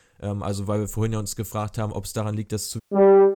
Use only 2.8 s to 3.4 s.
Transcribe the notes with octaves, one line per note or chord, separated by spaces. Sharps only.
G3